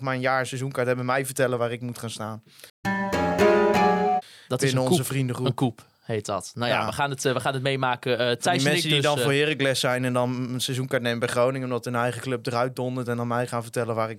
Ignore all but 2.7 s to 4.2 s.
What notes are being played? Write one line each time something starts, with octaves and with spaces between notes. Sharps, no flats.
G3
F2 C#4
G3 G#3 F4
F#3 G#4 D5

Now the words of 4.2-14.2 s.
dat is binnen een onze koep. vriendengroep. Een koep heet dat. Nou ja, Ja. we, gaan het, eh, we gaan het meemaken. Thijs die mensen die dus, dan eh, voor Heracles zijn en dan een seizoenkaart nemen bij Groningen omdat hun eigen club eruit dondert en dan mij gaan vertellen waar ik